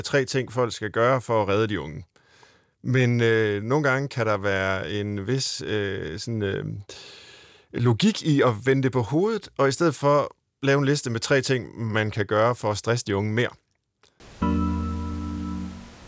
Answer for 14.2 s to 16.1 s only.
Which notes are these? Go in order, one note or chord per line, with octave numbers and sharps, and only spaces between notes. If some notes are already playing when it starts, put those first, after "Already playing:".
E2 F#3 A#3 D4 B5 E6